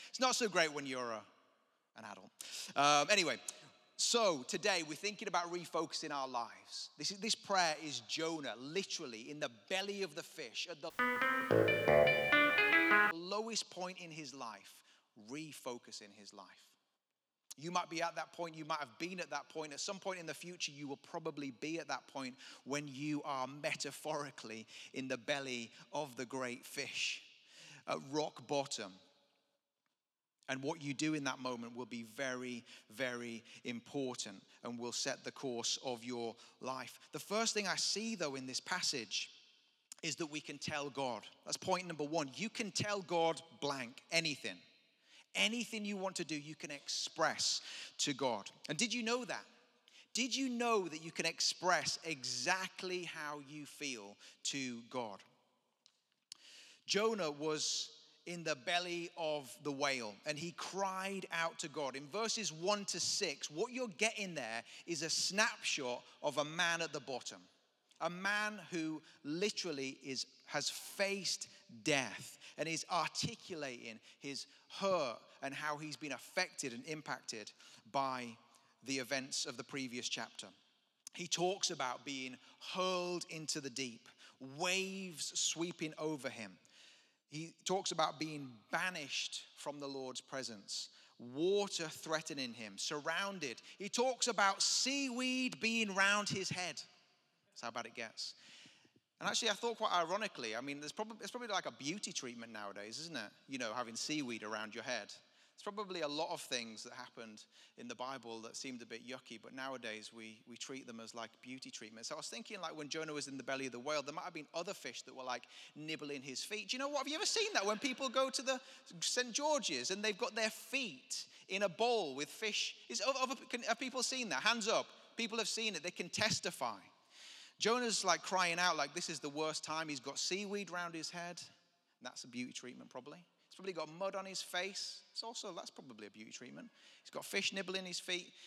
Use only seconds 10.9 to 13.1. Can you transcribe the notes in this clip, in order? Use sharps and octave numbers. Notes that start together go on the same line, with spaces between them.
B3
C4
A1
D5
D2
D5
D4
G#4
E4
G#3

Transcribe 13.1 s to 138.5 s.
lowest point in his life, refocusing his life. You might be at that point, you might have been at that point. At some point in the future, you will probably be at that point when you are metaphorically in the belly of the great fish at rock bottom. And what you do in that moment will be very, very important and will set the course of your life. The first thing I see, though, in this passage is that we can tell God. That's point number one. You can tell God blank, anything. Anything you want to do, you can express to God. And did you know that? Did you know that you can express exactly how you feel to God? Jonah was in the belly of the whale and he cried out to God. In verses 1 to 6, what you're getting there is a snapshot of a man at the bottom. A man who literally is, has faced death and is articulating his hurt and how he's been affected and impacted by the events of the previous chapter. He talks about being hurled into the deep, waves sweeping over him. He talks about being banished from the Lord's presence, water threatening him, surrounded. He talks about seaweed being round his head. That's how bad it gets. And actually, I thought quite ironically, I mean, there's probably, it's probably like a beauty treatment nowadays, isn't it? You know, having seaweed around your head. It's probably a lot of things that happened in the Bible that seemed a bit yucky, but nowadays we, we treat them as like beauty treatment. So I was thinking, like, when Jonah was in the belly of the whale, there might have been other fish that were like nibbling his feet. Do you know what? Have you ever seen that when people go to the St. George's and they've got their feet in a bowl with fish? Is, have, have people seen that? Hands up. People have seen it, they can testify. Jonah's like crying out, like, this is the worst time. He's got seaweed around his head. That's a beauty treatment, probably. He's probably got mud on his face. It's also, that's probably a beauty treatment. He's got fish nibbling his feet.